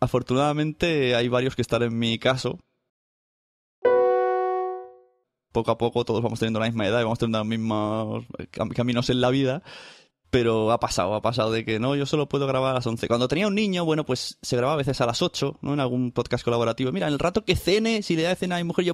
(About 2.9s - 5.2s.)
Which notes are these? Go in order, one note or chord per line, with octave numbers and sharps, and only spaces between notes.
F#4 B4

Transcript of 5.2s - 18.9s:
Poco a poco todos vamos teniendo la misma edad y vamos teniendo los mismos cam- caminos en la vida. Pero ha pasado, ha pasado de que no, yo solo puedo grabar a las 11. Cuando tenía un niño, bueno, pues se grababa a veces a las 8, ¿no? En algún podcast colaborativo. Mira, en el rato que cene, si le da de cena a mi mujer, yo